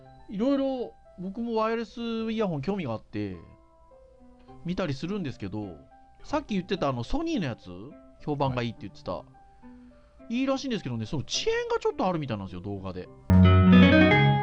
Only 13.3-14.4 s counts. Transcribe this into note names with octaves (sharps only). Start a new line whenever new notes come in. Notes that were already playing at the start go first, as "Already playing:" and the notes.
Already playing: F#2
F#3
F#2
B3
C#4
F#2 D#4
F#4
C#2 G#4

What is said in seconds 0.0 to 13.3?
いろいろ僕もワイヤレスイヤホン興味があって、見たりするんですけど、さっき言ってたあのソニーのやつ、評判がいいって言ってた。いいらしいんですけどね、その遅延がちょっとあるみたいなんですよ、動画で。